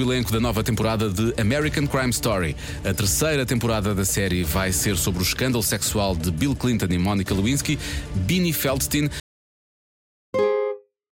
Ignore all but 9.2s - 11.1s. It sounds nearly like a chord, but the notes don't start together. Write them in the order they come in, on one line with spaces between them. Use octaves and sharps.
C5 G#4 G4